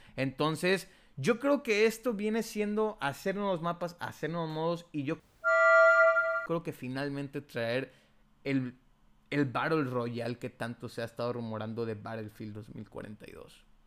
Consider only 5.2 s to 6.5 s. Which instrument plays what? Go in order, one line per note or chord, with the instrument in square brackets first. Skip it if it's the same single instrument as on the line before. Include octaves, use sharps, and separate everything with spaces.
[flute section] E5 D6 F6